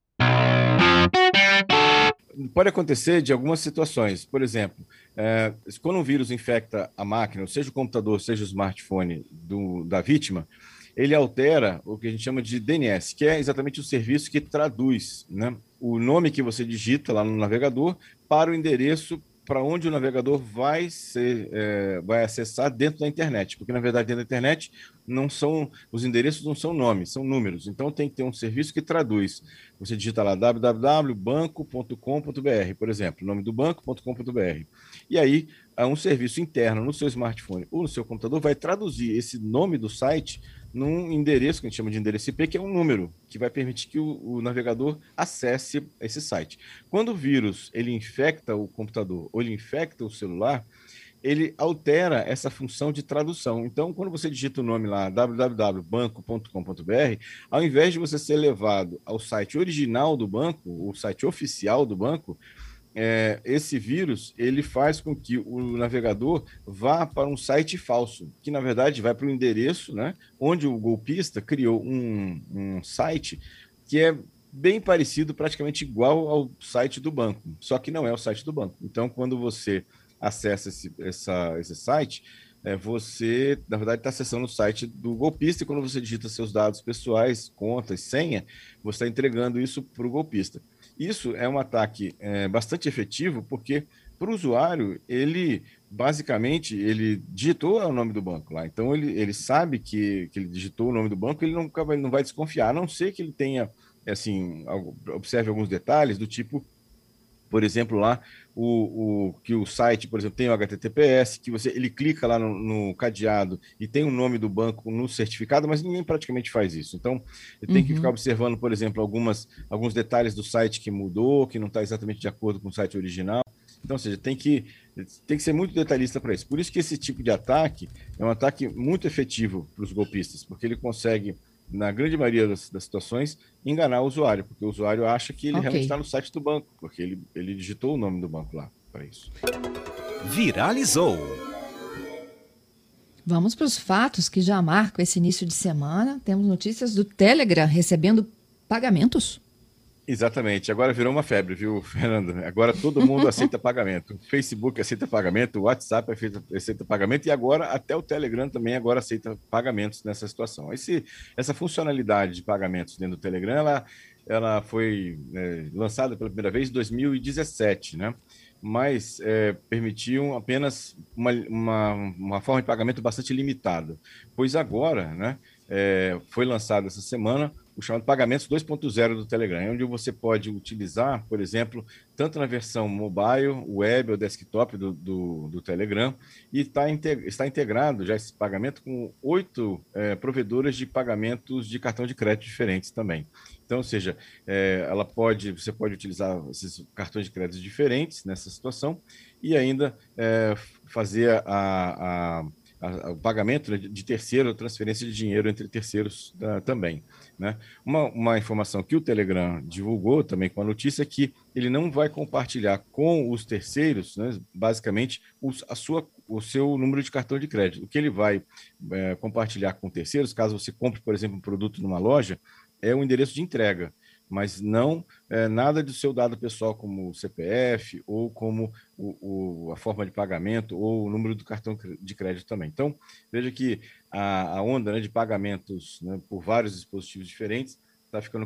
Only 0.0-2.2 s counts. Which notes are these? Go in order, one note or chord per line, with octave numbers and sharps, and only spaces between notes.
B1
F2 F3
F#4
G3
F#4 A4